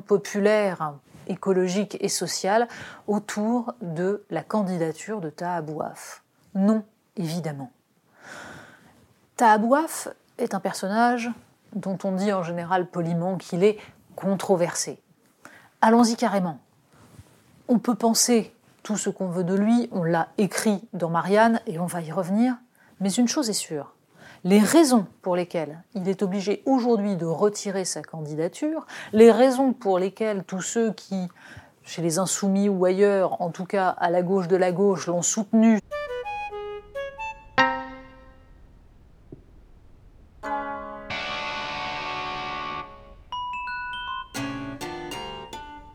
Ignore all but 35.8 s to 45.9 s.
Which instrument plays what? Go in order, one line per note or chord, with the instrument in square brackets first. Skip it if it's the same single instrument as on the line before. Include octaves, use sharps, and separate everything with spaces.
[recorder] D5
B4
G#5
G#4
C#5
A5
[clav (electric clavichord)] C4 A#5
[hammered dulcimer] G#3 C#4 B4
[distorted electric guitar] D4 F#4
[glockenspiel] B5
E7
F#6
G7
C6
[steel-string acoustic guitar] A2 C3 C#4 D4
D#3 F3 B3 D4
D2 G3 A#5
D4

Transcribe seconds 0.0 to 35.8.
populaire écologique et sociale autour de la candidature de Taha Bouaf Non, évidemment. Taha Bouaf est un personnage dont on dit en général poliment qu'il est controversé. Allons-y carrément. On peut penser tout ce qu'on veut de lui, on l'a écrit dans Marianne et on va y revenir, mais une chose est sûre, les raisons pour lesquelles il est obligé aujourd'hui de retirer sa candidature, les raisons pour lesquelles tous ceux qui, chez les insoumis ou ailleurs, en tout cas à la gauche de la gauche, l'ont soutenu